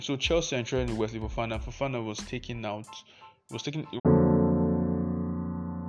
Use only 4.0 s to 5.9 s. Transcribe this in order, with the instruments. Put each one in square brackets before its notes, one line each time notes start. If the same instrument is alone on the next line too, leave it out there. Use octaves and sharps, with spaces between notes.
[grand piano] F2 D3 F#3 A#3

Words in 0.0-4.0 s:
So Chelsea and Trent Wesley Fofana. Fofana was taken out. Was taken.